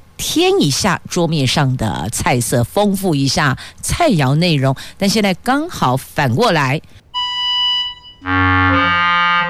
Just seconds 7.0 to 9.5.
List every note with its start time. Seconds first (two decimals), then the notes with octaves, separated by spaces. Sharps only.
7.14 B5
8.24 F#2
8.71 F3